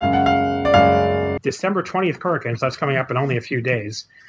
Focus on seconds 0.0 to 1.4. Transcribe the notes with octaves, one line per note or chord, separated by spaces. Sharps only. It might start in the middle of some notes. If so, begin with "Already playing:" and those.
F#2 C#3 G#3 F5
F#5
F5
D5
F#2 C#3 G#3 F5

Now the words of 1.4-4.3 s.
December 20th Hurricane, so that's coming up in only a few days